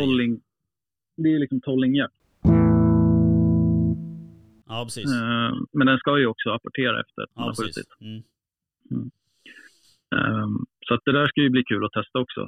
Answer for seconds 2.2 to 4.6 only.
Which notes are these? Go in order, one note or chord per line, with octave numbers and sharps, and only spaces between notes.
E2 A2 E3